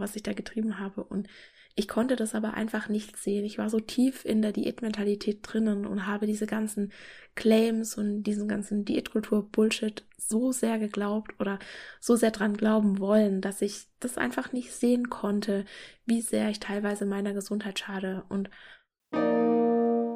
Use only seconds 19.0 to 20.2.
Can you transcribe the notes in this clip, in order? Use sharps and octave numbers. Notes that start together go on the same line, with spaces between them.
A#3 D#4 D5